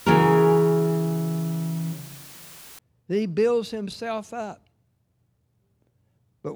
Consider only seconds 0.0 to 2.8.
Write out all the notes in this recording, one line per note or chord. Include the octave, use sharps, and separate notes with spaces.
C#3 E3 C#4 F#4 G#4 A#4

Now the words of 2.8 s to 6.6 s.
He builds himself up. But